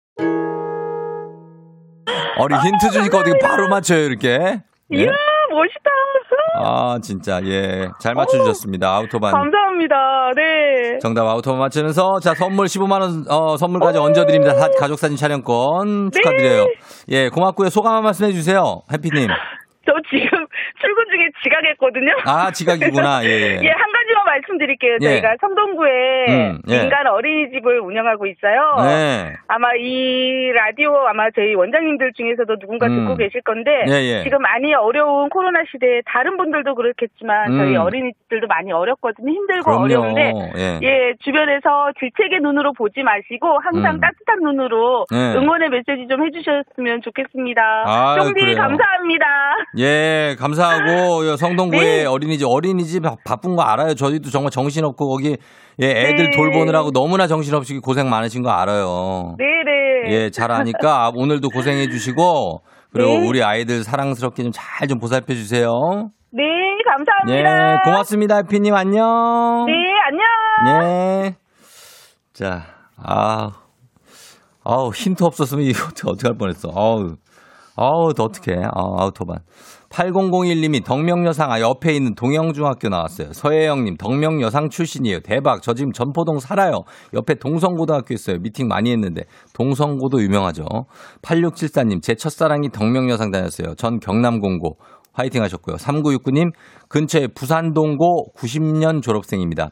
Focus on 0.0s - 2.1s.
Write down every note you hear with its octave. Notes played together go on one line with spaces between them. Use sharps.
E3 E4 G4 G#4 A#4 C#5 D#5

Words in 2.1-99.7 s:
어리 힌트 주니까 어떻게 바로 맞춰요 이렇게? 예? 이야, 멋있다. 아 진짜 예 잘 맞춰주셨습니다 아우토반 감사합니다. 네. 정답 아우토반 맞추면서 자 선물 15만 원 어, 선물까지 얹어드립니다 사- 가족 사진 촬영권 네. 축하드려요 예 고맙고요 소감 한 말씀 해 주세요 해피님 저 지금 출근 중에 지각했거든요. 아 지각이구나 예, 예. 예, 한 가지만 말씀드릴게요. 예. 저희가 성동구에 음, 예. 민간 어린이집을 운영하고 있어요. 네. 아마 이 라디오 아마 저희 원장님들 중에서도 누군가 음. 듣고 계실 건데 예, 예. 지금 많이 어려운 코로나 시대에 다른 분들도 그렇겠지만 저희 음. 어린이집들도 많이 어렵거든요. 힘들고 그럼요. 어려운데 예. 예, 주변에서 질책의 눈으로 보지 마시고 항상 음. 따뜻한 눈으로 네. 응원의 메시지 좀 해주셨으면 좋겠습니다. 아유, 쫑디. 감사합니다. 예, 감사하고 요 성동구의 네. 어린이집 어린이집 바- 바쁜 거 알아요. 저희도 정말 정신없고 거기 예, 애들 네. 돌보느라고 너무나 정신없이 고생 많으신 거 알아요. 네네. 예, 잘 아니까 오늘도 고생해 주시고 그리고 네. 우리 아이들 사랑스럽게 좀 잘좀 보살펴 주세요. 네, 감사합니다. 예, 고맙습니다. 피님 안녕. 네, 안녕. 예. 자, 아, 아우 힌트 없었으면 이거 어떻게 할 뻔했어. 아우, 아우, 더 어떡해. 아, 아우토반. 8001님이 덕명여상 아, 옆에 있는 동영중학교 나왔어요. 서혜영님 덕명여상 출신이에요. 대박. 저 지금 전포동 살아요. 옆에 동성고등학교 있어요. 미팅 많이 했는데 동성고도 유명하죠. 8674님 제 첫사랑이 덕명여상 다녔어요. 전 경남공고. 화이팅 하셨고요. 3969님, 근처에 부산동고 90년 졸업생입니다.